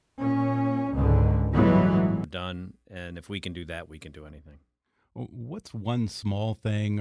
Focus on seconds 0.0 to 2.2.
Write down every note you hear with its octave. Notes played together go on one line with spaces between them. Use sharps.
A#2 C#4
C#2 G#2 D3
G1 A2 E3 F#3 G#3 B3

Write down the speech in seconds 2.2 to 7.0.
done. And if we can do that, we can do anything. What's one small thing